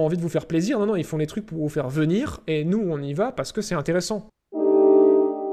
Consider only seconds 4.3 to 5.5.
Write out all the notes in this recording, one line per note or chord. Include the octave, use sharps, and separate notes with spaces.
A3 D4 D#4 G4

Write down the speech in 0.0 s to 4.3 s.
ont envie de vous faire plaisir. Non, non, ils font les trucs pour vous faire venir. Et nous, on y va parce que c'est intéressant.